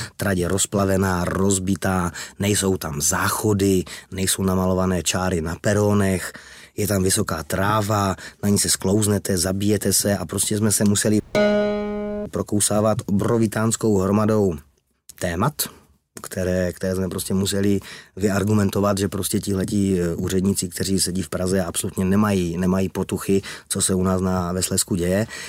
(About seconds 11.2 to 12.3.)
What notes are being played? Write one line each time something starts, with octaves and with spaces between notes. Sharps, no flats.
G#3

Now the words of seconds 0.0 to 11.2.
trať je rozplavená, rozbitá, nejsou tam záchody, nejsou namalované čáry na peronech, je tam vysoká tráva, na ní se sklouznete, zabijete se a prostě jsme se museli